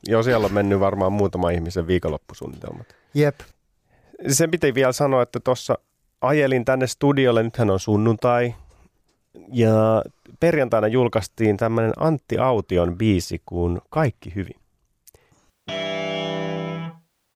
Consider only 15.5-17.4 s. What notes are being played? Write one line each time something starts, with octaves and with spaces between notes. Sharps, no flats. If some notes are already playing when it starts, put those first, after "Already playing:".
G2 E3 E5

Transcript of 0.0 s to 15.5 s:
Joo, siellä on mennyt varmaan muutama ihmisen viikonloppusuunnitelmat. Jep, Sen piti vielä sanoa, että tuossa ajelin tänne studiolle, nythän on sunnuntai, ja perjantaina julkaistiin tämmöinen Antti Aution biisi kuin Kaikki hyvin.